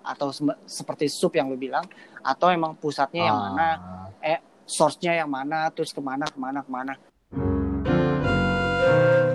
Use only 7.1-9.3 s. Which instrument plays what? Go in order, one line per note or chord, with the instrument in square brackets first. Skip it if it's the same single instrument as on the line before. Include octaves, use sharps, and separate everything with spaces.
[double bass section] C#2 F#2 C#3
[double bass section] D3 F3 [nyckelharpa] C4 F4
[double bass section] F#1 [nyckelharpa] B4 F5
[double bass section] B2 D#3 [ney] C5